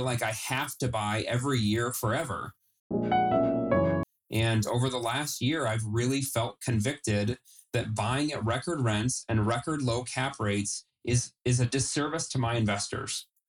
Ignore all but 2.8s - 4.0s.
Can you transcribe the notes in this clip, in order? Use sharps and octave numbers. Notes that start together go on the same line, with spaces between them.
A#1 A#2 G#3
F#5
B1 A#2 A#3 C#4 E5
F#1 F#2 E3 C#5